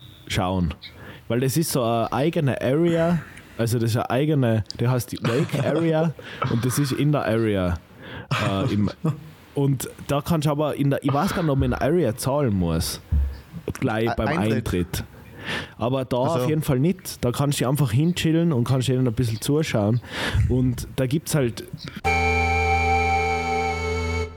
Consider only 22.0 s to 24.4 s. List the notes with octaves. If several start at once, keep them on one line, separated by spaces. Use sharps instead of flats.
E2 A4 G5 C#7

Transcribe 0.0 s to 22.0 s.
Schauen. Weil das ist so eine eigene Area, also das ist eine eigene, der heißt die Wake Area und das ist in der Area. Äh, im, und da kannst du aber in der, ich weiß gar nicht, ob man in der Area zahlen muss. Gleich beim Eintritt. Eintritt. Aber da Also- auf jeden Fall nicht. Da kannst du einfach hinchillen und kannst ihnen ein bisschen zuschauen. Und da gibt es halt,